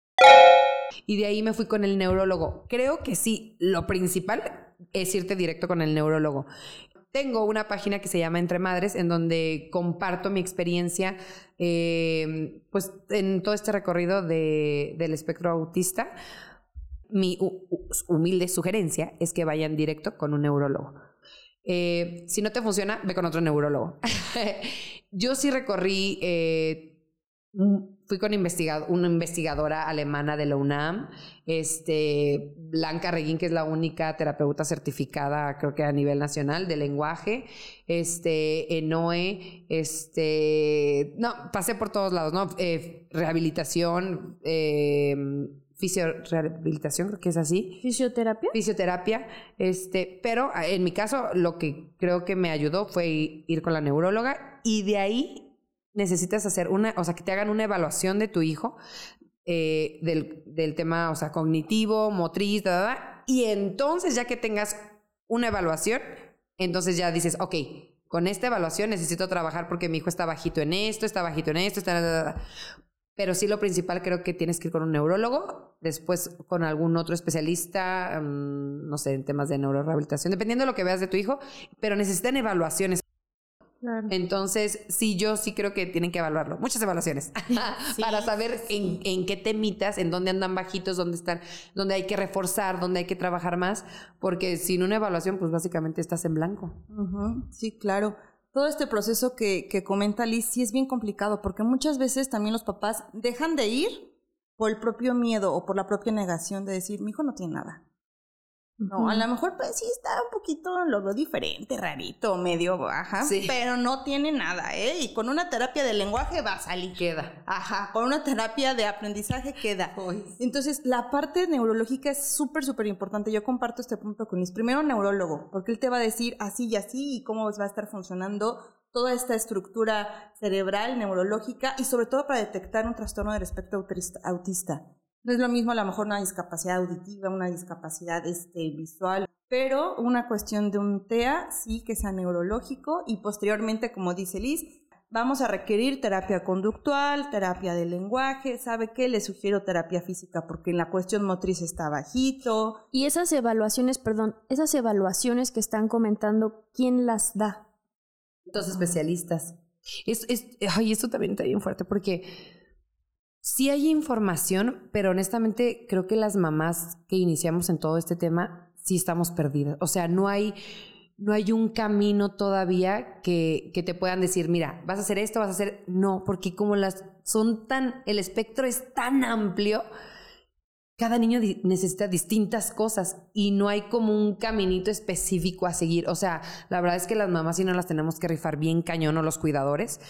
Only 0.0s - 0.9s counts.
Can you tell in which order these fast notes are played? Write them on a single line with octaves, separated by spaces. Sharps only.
F#5 C5 G#5 F5 C#5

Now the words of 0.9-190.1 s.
Y de ahí me fui con el neurólogo. Creo que sí, lo principal es irte directo con el neurólogo. Tengo una página que se llama Entre Madres, en donde comparto mi experiencia, eh, pues en todo este recorrido del espectro autista. Mi humilde sugerencia es que vayan directo con un neurólogo. Eh, si no te funciona, ve con otro neurólogo. Yo sí recorrí eh, fui con una investigadora alemana de la UNAM, este, Blanca Reguín, que es la única terapeuta certificada, creo que a nivel nacional, de lenguaje, este, Enoe, este, no, pasé por todos lados, ¿no? Eh, rehabilitación, eh, rehabilitación, creo que es así. ¿Fisioterapia? Fisioterapia, este, pero en mi caso lo que creo que me ayudó fue ir con la neuróloga y de ahí necesitas hacer una, o sea, que te hagan una evaluación de tu hijo eh, del, tema, o sea, cognitivo, motriz, y entonces ya que tengas una evaluación, entonces ya dices, ok, con esta evaluación necesito trabajar porque mi hijo está bajito en esto, está bajito en esto, está... Pero sí lo principal creo que tienes que ir con un neurólogo, después con algún otro especialista, mm, no sé, en temas de neurorehabilitación, dependiendo de lo que veas de tu hijo, pero necesitan evaluaciones. Entonces, sí, yo sí creo que tienen que evaluarlo. Muchas evaluaciones para saber en, en, qué temitas, en dónde andan bajitos, dónde están, dónde hay que reforzar, dónde hay que trabajar más, porque sin una evaluación, pues básicamente estás en blanco. Sí, claro. Todo este proceso que, que comenta Liz sí es bien complicado, porque muchas veces también los papás dejan de ir por el propio miedo o por la propia negación de decir, mi hijo no tiene nada. No, a lo mejor pues sí está un poquito, lo veo diferente, rarito, medio baja, sí. pero no tiene nada, ¿eh? Y con una terapia de lenguaje va a salir. Queda. Ajá, con una terapia de aprendizaje queda. Entonces, la parte neurológica es súper, súper importante. Yo comparto este punto con mis primero neurólogo, porque él te va a decir así y así y cómo va a estar funcionando toda esta estructura cerebral, neurológica y sobre todo para detectar un trastorno del espectro autista. No es lo mismo a lo mejor una discapacidad auditiva, una discapacidad este, visual, pero una cuestión de un TEA sí que sea neurológico y posteriormente, como dice Liz, vamos a requerir terapia conductual, terapia de lenguaje, ¿sabe qué? Le sugiero terapia física porque en la cuestión motriz está bajito. Y esas evaluaciones, perdón, esas evaluaciones que están comentando, ¿quién las da? Dos especialistas. Es, es, ay, esto también está bien fuerte porque Sí hay información, pero honestamente creo que las mamás que iniciamos en todo este tema sí estamos perdidas. O sea, no hay, no hay un camino todavía que, que te puedan decir, mira, vas a hacer esto, vas a hacer. No, porque como las son tan, el espectro es tan amplio, cada niño necesita distintas cosas y no hay como un caminito específico a seguir. O sea, la verdad es que las mamás sí no las tenemos que rifar bien cañón o los cuidadores